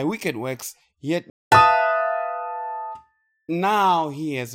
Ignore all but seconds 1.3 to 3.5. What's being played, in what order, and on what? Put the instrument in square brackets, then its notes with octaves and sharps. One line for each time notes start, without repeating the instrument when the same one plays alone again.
[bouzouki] B4 E5 F5 [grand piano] A5 D#6